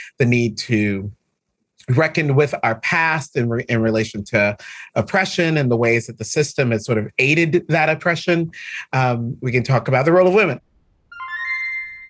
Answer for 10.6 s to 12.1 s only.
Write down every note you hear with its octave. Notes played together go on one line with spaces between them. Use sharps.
F6
C6
A6
A#6
C7